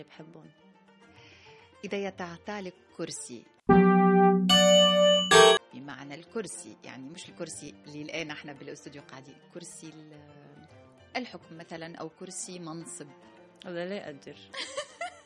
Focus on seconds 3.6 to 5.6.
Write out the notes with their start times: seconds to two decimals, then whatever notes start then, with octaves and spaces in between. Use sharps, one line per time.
3.69 F3 F#3 B3 G4
4.50 D5 F#5 F#7
5.31 A3 A#3 G4 G5 G#6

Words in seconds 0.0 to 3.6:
بحبهم إذا يتعطالك كرسي